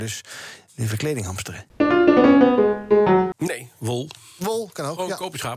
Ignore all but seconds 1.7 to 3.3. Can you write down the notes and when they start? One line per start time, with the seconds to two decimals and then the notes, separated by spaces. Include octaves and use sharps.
1.80 D4
1.90 F4
2.07 D4
2.17 B3
2.24 C#4
2.41 B3
2.58 G#3
2.91 G#3
3.06 F#3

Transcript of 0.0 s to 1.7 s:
Dus nu weer kleding hamsteren.